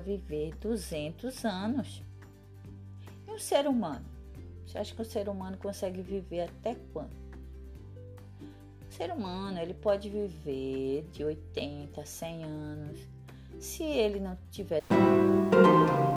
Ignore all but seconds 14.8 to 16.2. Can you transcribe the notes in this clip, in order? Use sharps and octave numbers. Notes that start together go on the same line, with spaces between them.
G#2 G3 E4 F#4 E5
F#3 A3 A#4 C5
E3 D#4 G4 A5 C6
C#2